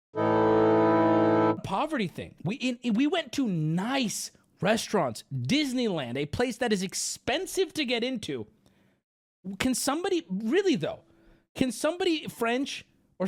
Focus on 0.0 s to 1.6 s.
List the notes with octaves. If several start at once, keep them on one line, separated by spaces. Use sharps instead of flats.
A2 E3 D#4 E4 A4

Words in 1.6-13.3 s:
poverty thing. We in, we went to nice restaurants, Disneyland, a place that is expensive to get into. Can somebody really though? Can somebody French or